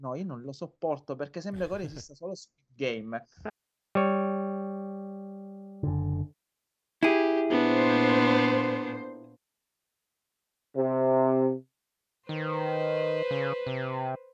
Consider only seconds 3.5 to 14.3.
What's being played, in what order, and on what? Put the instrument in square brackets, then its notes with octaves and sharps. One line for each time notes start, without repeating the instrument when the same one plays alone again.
[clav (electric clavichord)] G3 C#5
[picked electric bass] F#1 D3
[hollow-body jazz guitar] E4 G#4 [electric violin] G4
[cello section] A#2 C5 [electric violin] B3 D4
[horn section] C3
[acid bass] D#3 [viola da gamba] B4 C5
[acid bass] C#3
C3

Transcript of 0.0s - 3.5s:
no, io non lo sopporto perché sembra che ora esista solo Squid Game.